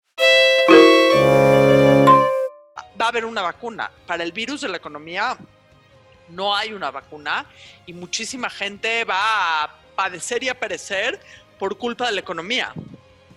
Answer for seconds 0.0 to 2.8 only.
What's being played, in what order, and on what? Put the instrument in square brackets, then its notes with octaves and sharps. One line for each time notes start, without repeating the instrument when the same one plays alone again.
[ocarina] C5 [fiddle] E5
[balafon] E4 F#4 A#4 [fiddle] E5 C#6
[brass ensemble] C#2 C#3 [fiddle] D5
[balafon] C6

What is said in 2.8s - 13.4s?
va a haber una vacuna. Para el virus de la economía no hay una vacuna y muchísima gente va a padecer y a perecer por culpa de la economía.